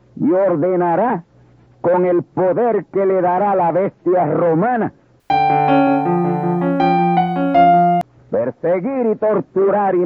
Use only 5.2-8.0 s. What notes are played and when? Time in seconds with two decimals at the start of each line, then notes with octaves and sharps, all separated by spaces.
5.30 D3 G5
5.50 D3
5.68 C#4
5.87 D3
6.05 F3
6.24 D3
6.43 F3
6.61 C#4
6.80 F3 G5
6.99 F3
7.17 F3 F#5
7.36 C#4
7.54 F3 F5
7.73 F3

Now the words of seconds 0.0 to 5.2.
y ordenará con el poder que le dará la bestia romana,